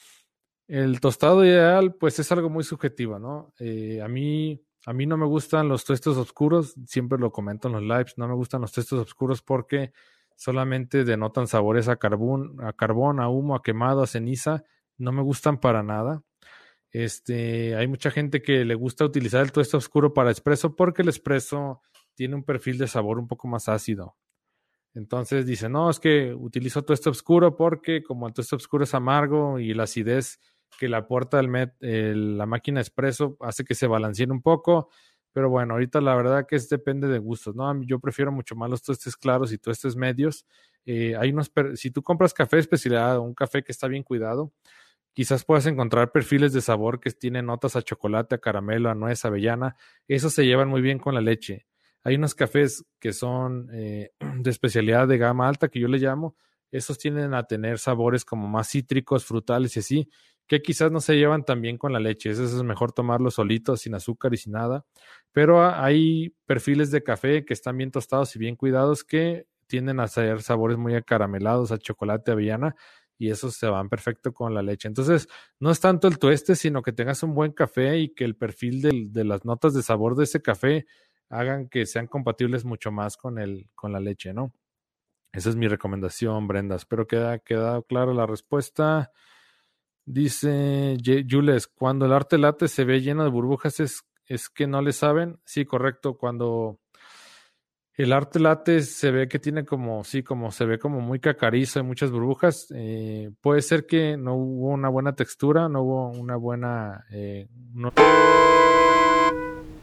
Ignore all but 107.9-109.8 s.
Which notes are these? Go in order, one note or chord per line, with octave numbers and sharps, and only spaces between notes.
D#3 D#4 E4 A4 B4 C6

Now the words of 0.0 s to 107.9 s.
El tostado ideal, pues es algo muy subjetivo, ¿no? Eh, a mí, a mí no me gustan los tostos oscuros, siempre lo comento en los lives, no me gustan los tostos oscuros porque solamente denotan sabores a carbón, a carbón, a humo, a quemado, a ceniza, no me gustan para nada. Este, hay mucha gente que le gusta utilizar el tuesto oscuro para espresso porque el espresso tiene un perfil de sabor un poco más ácido. Entonces dice, no, es que utilizo tueste oscuro porque como el tueste oscuro es amargo y la acidez que le aporta el la máquina expreso hace que se balanceen un poco. Pero bueno, ahorita la verdad que es depende de gustos, ¿no? Yo prefiero mucho más los tuestes claros y tuestes medios. Eh, hay unos, si tú compras café especialidad, un café que está bien cuidado, quizás puedas encontrar perfiles de sabor que tienen notas a chocolate, a caramelo, a nuez, avellana. Esos se llevan muy bien con la leche. Hay unos cafés que son eh, de especialidad de gama alta, que yo le llamo. Esos tienden a tener sabores como más cítricos, frutales y así, que quizás no se llevan tan bien con la leche. Eso es mejor tomarlo solito, sin azúcar y sin nada. Pero hay perfiles de café que están bien tostados y bien cuidados que tienden a ser sabores muy acaramelados, a chocolate, avellana, y esos se van perfecto con la leche. Entonces, no es tanto el tueste, sino que tengas un buen café y que el perfil de las notas de sabor de ese café hagan que sean compatibles mucho más con, el, con la leche, ¿no? Esa es mi recomendación, Brenda. Espero que haya quedado clara la respuesta. Dice Jules, cuando el arte late se ve lleno de burbujas, es, es que no le saben. Sí, correcto. Cuando el arte latte se ve que tiene como, sí, como se ve como muy cacarizo y muchas burbujas. Eh, puede ser que no hubo una buena textura, no hubo una buena, eh, no,